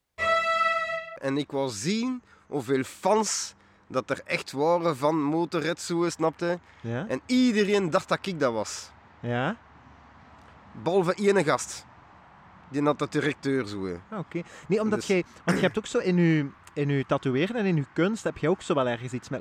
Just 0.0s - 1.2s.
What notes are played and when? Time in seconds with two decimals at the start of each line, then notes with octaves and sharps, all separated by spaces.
0.20 E5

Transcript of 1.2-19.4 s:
En ik wou zien hoeveel fans dat er echt waren van Motorhead zo, snapte. Ja? En iedereen dacht dat ik dat was. Ja? Behalve ene gast. Die had de directeur zo. Ah, Oké. Nee, omdat Dus- jij... Want je hebt ook zo in je, in uw tatoeëren en in je kunst heb je ook zo wel ergens iets met